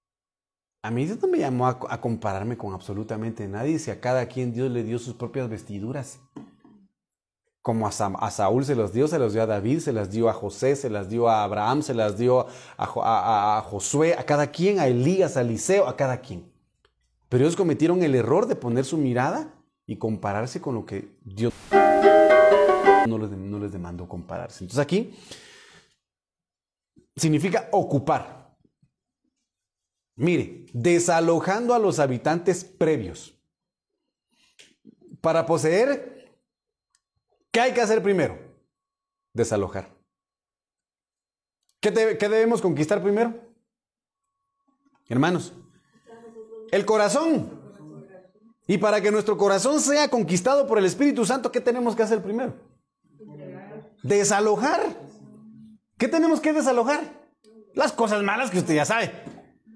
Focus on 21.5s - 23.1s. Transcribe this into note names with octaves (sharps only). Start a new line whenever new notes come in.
D4 F4 G4 D#5
E4 G4 G#4 D#5
F#4 B4 C5 D#5
G#4 C#5 D5 B5
F#4 C#5 F#5
D4 G4 B4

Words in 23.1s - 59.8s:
no les, no les demandó compararse. Entonces aquí significa ocupar. Mire, desalojando a los habitantes previos. Para poseer, ¿qué hay que hacer primero? Desalojar. ¿Qué, ¿Qué, debemos conquistar primero? Hermanos, el corazón. Y para que nuestro corazón sea conquistado por el Espíritu Santo, ¿qué tenemos que hacer primero? Desalojar. ¿Qué tenemos que desalojar? Las cosas malas que usted ya sabe.